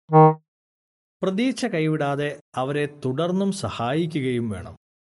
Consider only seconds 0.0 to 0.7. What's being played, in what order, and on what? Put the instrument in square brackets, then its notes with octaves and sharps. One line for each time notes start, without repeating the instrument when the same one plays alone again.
[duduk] D#3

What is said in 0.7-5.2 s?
പ്രതീക്ഷ കൈവിടാതെ അവരെ തുടർന്നും സഹായിക്കുകയും വേണം.